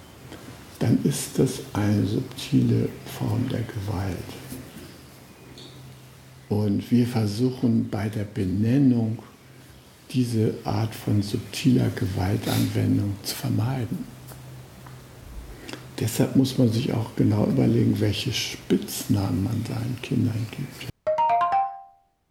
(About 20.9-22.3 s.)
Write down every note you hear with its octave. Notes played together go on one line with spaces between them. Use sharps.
D#5
A#5
F5
C6
G5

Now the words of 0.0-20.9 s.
Dann ist das eine subtile Form der Gewalt. Und wir versuchen bei der Benennung diese Art von subtiler Gewaltanwendung zu vermeiden. Deshalb muss man sich auch genau überlegen, welche Spitznamen man seinen Kindern gibt.